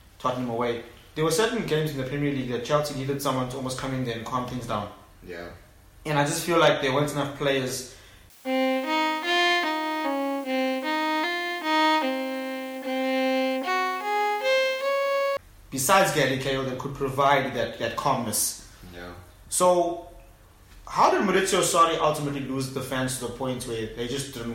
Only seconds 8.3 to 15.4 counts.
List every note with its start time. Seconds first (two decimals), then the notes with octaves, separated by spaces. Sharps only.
8.45 C4
8.85 D#4
9.25 F4
9.65 D#4
10.04 C#4
10.45 C4
10.85 D#4
11.23 F4
11.63 D#4
12.04 C4
12.84 C4
13.64 F#4
14.02 G#4
14.43 C5
14.82 C#5